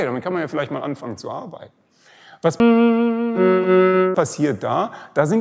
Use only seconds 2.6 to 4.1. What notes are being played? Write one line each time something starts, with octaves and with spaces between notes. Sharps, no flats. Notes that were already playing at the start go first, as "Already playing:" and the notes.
Already playing: A#3
F#3
F#3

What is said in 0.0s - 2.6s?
damit kann man ja vielleicht mal anfangen zu arbeiten. Was